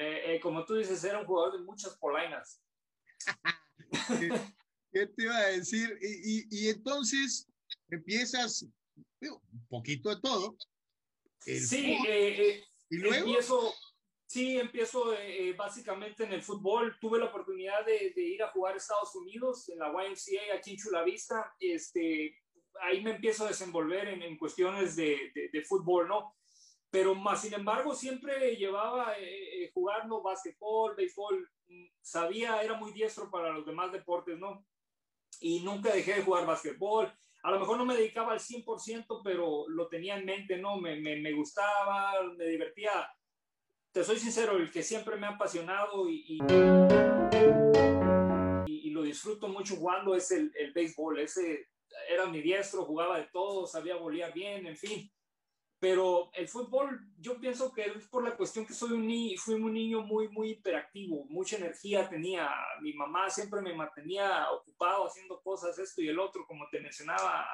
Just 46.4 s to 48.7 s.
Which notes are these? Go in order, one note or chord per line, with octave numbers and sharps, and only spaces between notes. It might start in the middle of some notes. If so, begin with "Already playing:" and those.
Already playing: C#3
F#3
C#4
G#3 B3
F4
A3
D3
F#2 C#4
F#3
F#2